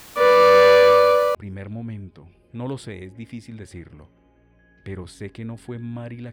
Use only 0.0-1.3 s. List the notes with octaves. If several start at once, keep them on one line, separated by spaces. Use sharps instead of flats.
B4 D5